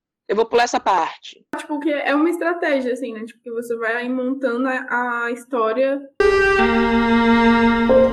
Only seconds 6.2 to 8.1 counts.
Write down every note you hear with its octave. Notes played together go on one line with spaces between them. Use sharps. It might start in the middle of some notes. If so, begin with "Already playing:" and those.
Already playing: G4 G#4
A#3
C5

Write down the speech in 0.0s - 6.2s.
Eu vou pular essa parte. Tipo, que é uma estratégia, assim, né? Tipo, que você vai aí montando a, a história